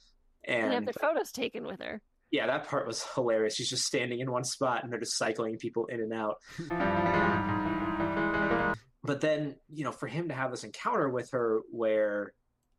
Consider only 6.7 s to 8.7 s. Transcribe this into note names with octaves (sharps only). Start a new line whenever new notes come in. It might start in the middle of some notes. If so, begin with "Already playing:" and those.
Already playing: E3 F3
G2 G3
E3 F3
G3
E3 G#3
G3
G#2
G#2
E3
E3
E3 G3
E3 G#3
E3 G#3
G3
E3 A#3
G#3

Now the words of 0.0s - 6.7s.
And, have their photos taken with her. Yeah, that part was hilarious. She's just standing in one spot and they're just cycling people in and out.